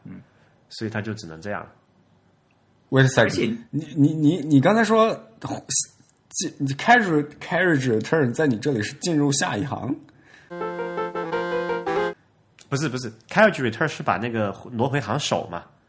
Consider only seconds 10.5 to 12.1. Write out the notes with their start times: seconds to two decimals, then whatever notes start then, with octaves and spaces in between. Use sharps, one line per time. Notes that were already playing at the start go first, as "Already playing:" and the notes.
Already playing: F3
10.61 A4
10.79 A#4
10.97 A4
11.14 F3 A4
11.24 E3
11.32 F3 A#4
11.51 B4
11.69 A#4
11.87 E3 G4
11.96 F3 G#4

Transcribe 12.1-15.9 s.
不是不是，carriage return 是把那个挪回行首嘛？